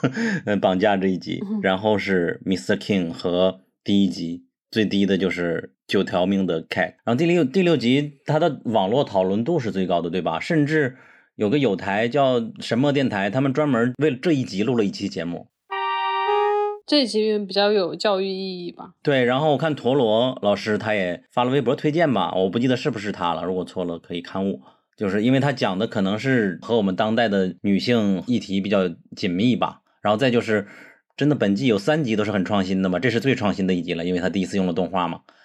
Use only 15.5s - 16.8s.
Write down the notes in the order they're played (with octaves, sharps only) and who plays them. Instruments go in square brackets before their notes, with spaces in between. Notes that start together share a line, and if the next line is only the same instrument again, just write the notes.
[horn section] G4 A#5
[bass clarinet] G#4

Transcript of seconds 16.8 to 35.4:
这一集比较有教育意义吧。对，然后我看陀螺老师他也发了微博推荐吧，我不记得是不是他了，如果错了可以刊物。就是因为他讲的可能是和我们当代的女性议题比较紧密吧，然后再就是真的本季有三集都是很创新的嘛，这是最创新的一集了，因为他第一次用了动画嘛，